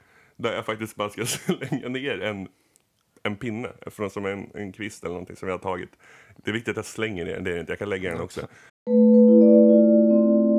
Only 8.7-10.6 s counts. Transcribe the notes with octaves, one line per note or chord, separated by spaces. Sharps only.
A3 B4
B4
E4
D5
F4 D5
C4